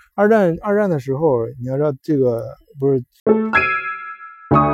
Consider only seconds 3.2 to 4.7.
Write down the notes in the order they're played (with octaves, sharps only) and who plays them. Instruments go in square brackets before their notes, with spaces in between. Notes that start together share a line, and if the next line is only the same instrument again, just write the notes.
[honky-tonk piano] A3 A4
E6 F6 G#6 C7 D7 D#7
D2 D4 C#6 D#6